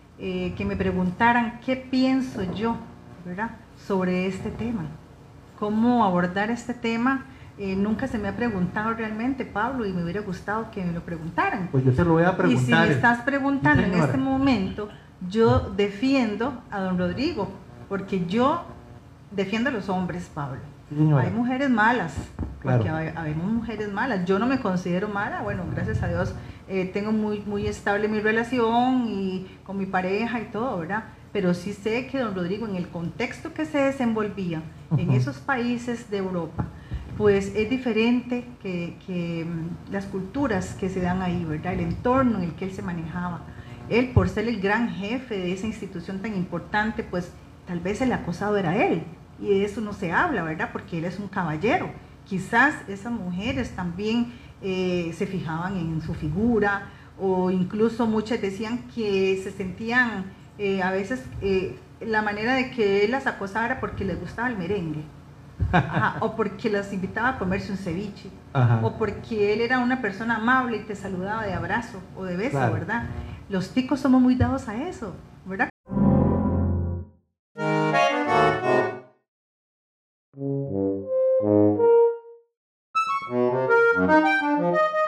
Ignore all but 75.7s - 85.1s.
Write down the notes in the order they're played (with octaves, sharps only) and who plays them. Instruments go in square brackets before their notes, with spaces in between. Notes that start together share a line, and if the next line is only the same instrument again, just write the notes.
[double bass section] F1 C#2 C#3 G3 B3 C4
F2
[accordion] D#3 G#3 A#4
C#5 D#5 F5 G#5
B3 D4
D#2 A2 A#3 F#4 A4 F#5
A2 C3 G#3 F#4
[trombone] C#3
G2
C5
G#2
A#4
[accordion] E6
C#6
B2
C3
A#4
F#2
D#4
G5
D4
F3
D#5
D#5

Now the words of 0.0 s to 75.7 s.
eh, que me preguntaran qué pienso yo, ¿verdad? Sobre este tema, cómo abordar este tema. Eh, nunca se me ha preguntado realmente, Pablo, y me hubiera gustado que me lo preguntaran. Pues yo se lo voy a preguntar. Y si me estás preguntando en este momento, yo defiendo a don Rodrigo, porque yo defiendo a los hombres, Pablo. hay mujeres malas, porque hay, mujeres malas. Yo no me considero mala, bueno, gracias a Dios eh, tengo muy, muy estable mi relación y con mi pareja y todo, ¿verdad? Pero sí sé que don Rodrigo, en el contexto que se desenvolvía en esos países de Europa, pues es diferente que, que, mm, las culturas que se dan ahí, ¿verdad? El entorno en el que él se manejaba. Él, por ser el gran jefe de esa institución tan importante, pues tal vez el acosado era él, y de eso no se habla, ¿verdad? Porque él es un caballero. Quizás esas mujeres también eh, se fijaban en su figura o incluso muchas decían que se sentían eh, a veces eh, la manera de que él las acosara porque les gustaba el merengue. o porque las invitaba a comerse un ceviche, o porque él era una persona amable y te saludaba de abrazo o de beso, ¿verdad? Los ticos somos muy dados a eso, ¿verdad?